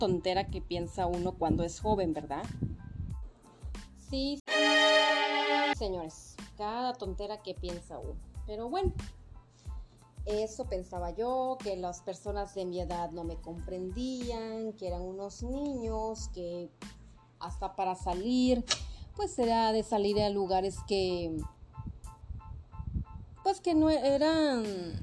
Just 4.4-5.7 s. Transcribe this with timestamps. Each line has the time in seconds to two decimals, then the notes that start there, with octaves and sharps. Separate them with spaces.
4.50 G#4 D#5
4.56 D4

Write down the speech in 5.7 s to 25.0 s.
señores, cada tontera que piensa uno. Pero bueno, eso pensaba yo, que las personas de mi edad no me comprendían, que eran unos niños, que hasta para salir, pues será de salir a lugares que pues que no eran